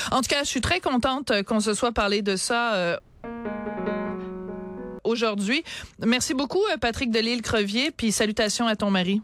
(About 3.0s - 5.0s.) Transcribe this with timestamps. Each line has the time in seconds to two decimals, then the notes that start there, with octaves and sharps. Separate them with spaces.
3.24 A#3
3.45 G#3
3.66 G#3
3.77 F#3
3.86 G#3
4.07 F#3
4.48 G#3
4.77 B3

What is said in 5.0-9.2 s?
aujourd'hui. Merci beaucoup, euh, Patrick Delisle-Crevier, puis salutations à ton mari.